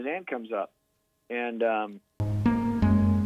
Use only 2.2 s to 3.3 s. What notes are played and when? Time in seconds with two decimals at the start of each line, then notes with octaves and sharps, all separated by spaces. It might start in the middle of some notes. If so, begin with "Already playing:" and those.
Already playing: G#2
2.46 A#3
2.82 F#2 G#3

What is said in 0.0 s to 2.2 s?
his aunt comes up, and um,